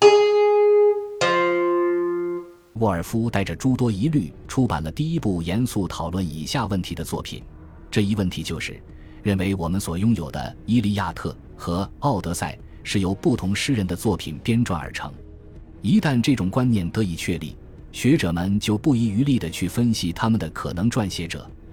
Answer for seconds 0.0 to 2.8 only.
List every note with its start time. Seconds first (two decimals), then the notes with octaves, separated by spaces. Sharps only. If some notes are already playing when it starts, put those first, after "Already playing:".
0.02 G#4
1.21 F3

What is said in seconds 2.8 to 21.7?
沃尔夫带着诸多疑虑出版了第一部严肃讨论以下问题的作品。这一问题就是：认为我们所拥有的《伊利亚特》和《奥德赛》是由不同诗人的作品编撰而成。一旦这种观念得以确立，学者们就不遗余力地去分析他们的可能撰写者，